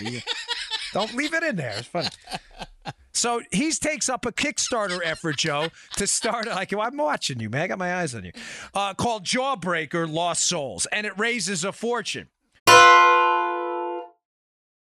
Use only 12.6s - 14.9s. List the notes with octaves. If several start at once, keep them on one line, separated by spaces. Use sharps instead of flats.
F4 A4 B4